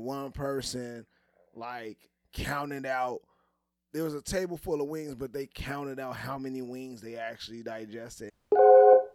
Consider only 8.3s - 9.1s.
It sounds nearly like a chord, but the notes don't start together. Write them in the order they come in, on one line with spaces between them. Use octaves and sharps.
G#4 F#5 C5